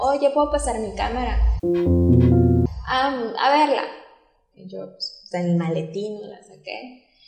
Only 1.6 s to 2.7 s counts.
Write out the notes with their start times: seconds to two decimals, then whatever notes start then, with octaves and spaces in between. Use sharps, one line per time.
1.63 F3
1.86 F2
2.09 B2
2.32 F4